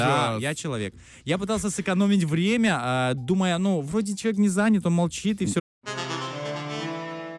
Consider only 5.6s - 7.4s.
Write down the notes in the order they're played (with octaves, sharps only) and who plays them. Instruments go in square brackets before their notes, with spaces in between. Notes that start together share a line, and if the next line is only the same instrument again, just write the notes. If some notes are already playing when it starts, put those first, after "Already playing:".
[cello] C3 [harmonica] G#3
[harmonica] F3
E3
C4
[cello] D3
[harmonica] A3
F3
A3
[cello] E3